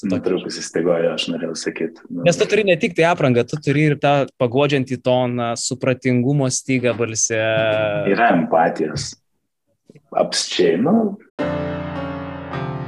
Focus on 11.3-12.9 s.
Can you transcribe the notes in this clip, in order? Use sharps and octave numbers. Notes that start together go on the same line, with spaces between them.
F1 F2 D3 C4 D4
C#4
D2 C3 F3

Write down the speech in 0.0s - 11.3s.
Nutrūkusią stygoją, aš norėjau sakyti. Nu. Nes tu turi ne tik tai aprangą, tu turi ir tą pagodžiantį toną, supratingumo stygą balsę. Yra empatijos. Apsčiai, nu,